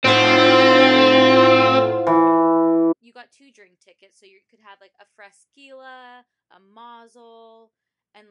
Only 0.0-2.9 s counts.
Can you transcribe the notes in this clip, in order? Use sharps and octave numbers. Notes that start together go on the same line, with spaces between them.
A2 C4 F4 C5 F#5
E3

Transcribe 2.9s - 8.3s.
you got two drink tickets, so you could have like a fresquila, a mazel, and